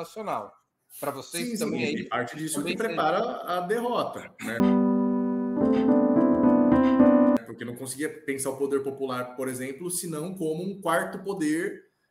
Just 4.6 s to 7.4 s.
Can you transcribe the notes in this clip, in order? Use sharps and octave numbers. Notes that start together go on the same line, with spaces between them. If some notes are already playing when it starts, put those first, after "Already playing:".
Already playing: G3 B3
D4
A3 C4
C4
B3 D4
C4 E4
C4
B3 D4
C4 E4
B3 D4